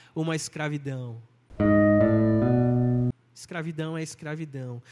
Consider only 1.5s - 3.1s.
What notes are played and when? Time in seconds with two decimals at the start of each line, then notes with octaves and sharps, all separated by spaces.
1.60 G#2 D#5
2.01 A2 D5
2.42 B2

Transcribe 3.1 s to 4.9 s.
Escravidão é escravidão.